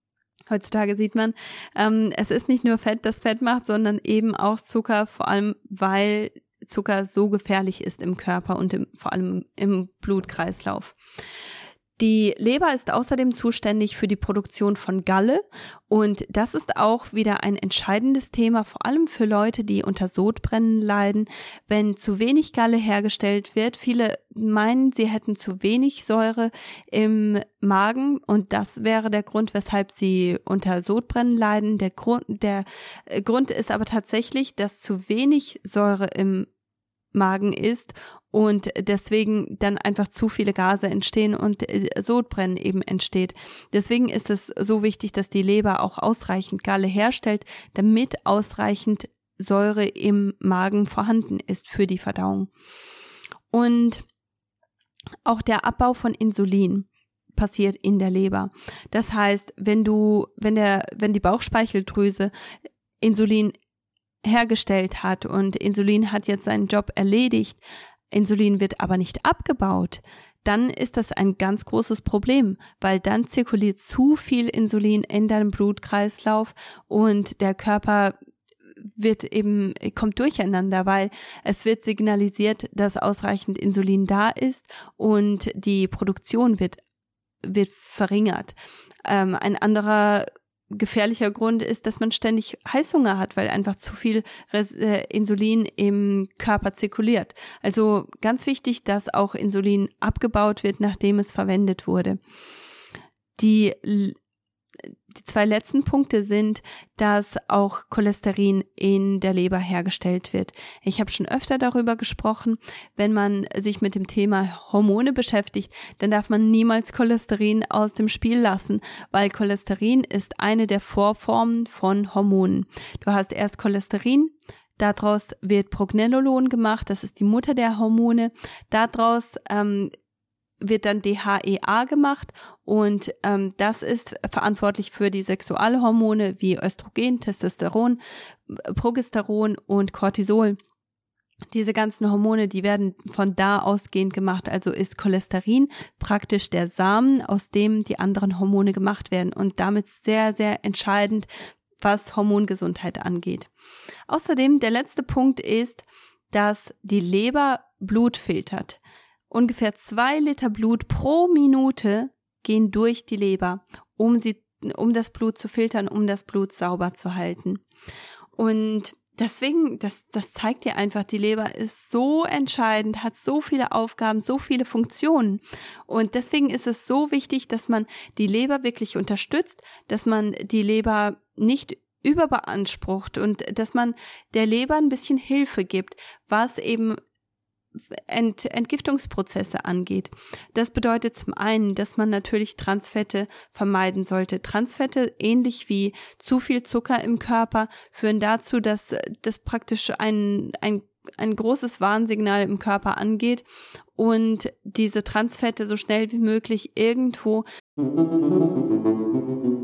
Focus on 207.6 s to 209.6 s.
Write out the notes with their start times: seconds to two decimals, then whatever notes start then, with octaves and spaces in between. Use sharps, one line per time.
207.78 D3
207.82 C3
207.97 E3
208.11 E3
208.21 D3
208.30 F#3
208.40 E3
208.55 C3
208.70 A2
208.85 A2
209.13 C3
209.28 C3
209.43 B2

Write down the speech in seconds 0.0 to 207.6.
Heutzutage sieht man, ähm, es ist nicht nur Fett, das Fett macht, sondern eben auch Zucker, vor allem weil Zucker so gefährlich ist im Körper und im, vor allem im Blutkreislauf. Die Leber ist außerdem zuständig für die Produktion von Galle und das ist auch wieder ein entscheidendes Thema, vor allem für Leute, die unter Sodbrennen leiden. Wenn zu wenig Galle hergestellt wird, viele meinen, sie hätten zu wenig Säure im Magen und das wäre der Grund, weshalb sie unter Sodbrennen leiden. Der Grund, der Grund ist aber tatsächlich, dass zu wenig Säure im Magen ist und deswegen dann einfach zu viele Gase entstehen und äh, Sodbrennen eben entsteht. Deswegen ist es so wichtig, dass die Leber auch ausreichend Galle herstellt, damit ausreichend Säure im Magen vorhanden ist für die Verdauung. Und auch der Abbau von Insulin passiert in der Leber. Das heißt, wenn du, wenn der, wenn die Bauchspeicheldrüse Insulin hergestellt hat und Insulin hat jetzt seinen Job erledigt, Insulin wird aber nicht abgebaut, dann ist das ein ganz großes Problem, weil dann zirkuliert zu viel Insulin in deinem Blutkreislauf und der Körper wird eben, kommt durcheinander, weil es wird signalisiert, dass ausreichend Insulin da ist und die Produktion wird, wird verringert. Ähm, ein anderer gefährlicher Grund ist, dass man ständig Heißhunger hat, weil einfach zu viel äh, Insulin im Körper zirkuliert. Also ganz wichtig, dass auch Insulin abgebaut wird, nachdem es verwendet wurde. Die die zwei letzten Punkte sind, dass auch Cholesterin in der Leber hergestellt wird. Ich habe schon öfter darüber gesprochen, wenn man sich mit dem Thema Hormone beschäftigt, dann darf man niemals Cholesterin aus dem Spiel lassen, weil Cholesterin ist eine der Vorformen von Hormonen. Du hast erst Cholesterin, Daraus wird Prognenolon gemacht, das ist die Mutter der Hormone. Daraus ähm, wird dann DHEA gemacht und ähm, das ist verantwortlich für die Sexualhormone wie Östrogen, Testosteron, Progesteron und Cortisol. Diese ganzen Hormone, die werden von da ausgehend gemacht. Also ist Cholesterin praktisch der Samen, aus dem die anderen Hormone gemacht werden und damit sehr, sehr entscheidend, was Hormongesundheit angeht. Außerdem der letzte Punkt ist, dass die Leber Blut filtert. Ungefähr zwei Liter Blut pro Minute gehen durch die Leber, um sie, um das Blut zu filtern, um das Blut sauber zu halten. Und deswegen, das, das zeigt dir einfach, die Leber ist so entscheidend, hat so viele Aufgaben, so viele Funktionen. Und deswegen ist es so wichtig, dass man die Leber wirklich unterstützt, dass man die Leber nicht überbeansprucht und dass man der Leber ein bisschen Hilfe gibt, was eben Ent Entgiftungsprozesse angeht. Das bedeutet zum einen, dass man natürlich Transfette vermeiden sollte. Transfette, ähnlich wie zu viel Zucker im Körper, führen dazu, dass das praktisch ein, ein, ein großes Warnsignal im Körper angeht und diese Transfette so schnell wie möglich irgendwo